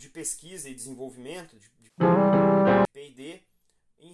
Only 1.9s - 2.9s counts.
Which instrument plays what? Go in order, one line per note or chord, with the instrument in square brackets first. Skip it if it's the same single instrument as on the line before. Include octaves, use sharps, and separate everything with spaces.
[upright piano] C3 E3 G#3 [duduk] F3
[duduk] G3
[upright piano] C3 E3 G#3
A#2 G#3 C4 G4